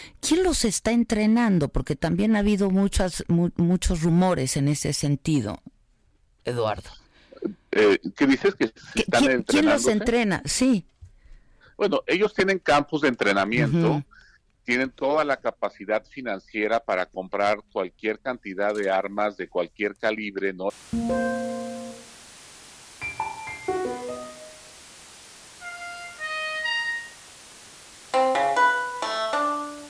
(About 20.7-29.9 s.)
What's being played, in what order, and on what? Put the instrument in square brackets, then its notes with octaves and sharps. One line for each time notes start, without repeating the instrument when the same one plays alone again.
[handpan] A#3
C5
[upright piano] D7
A5
C7
F#4
B3
D#5
[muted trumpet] F5
D#5
A#5
[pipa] C4
C#3
B4
A3
D4